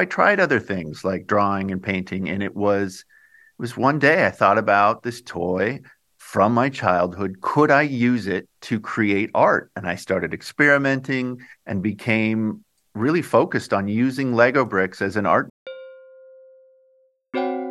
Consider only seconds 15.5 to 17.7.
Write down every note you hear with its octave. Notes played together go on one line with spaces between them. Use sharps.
C5
C4 F#4 C5 C#5 F#5 G5